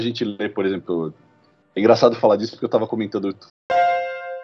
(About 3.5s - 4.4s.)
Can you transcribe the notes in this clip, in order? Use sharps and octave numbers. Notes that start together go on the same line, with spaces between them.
C5 F5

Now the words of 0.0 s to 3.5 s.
gente lê, por exemplo. É engraçado falar disso porque eu estava comentando